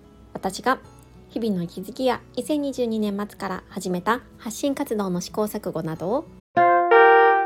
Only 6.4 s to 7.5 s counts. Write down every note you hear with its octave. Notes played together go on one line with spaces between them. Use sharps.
F4 C5
G4 A#4 G5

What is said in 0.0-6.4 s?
私が 日々の気づきや2022年末から始めた発信活動の試行錯誤などを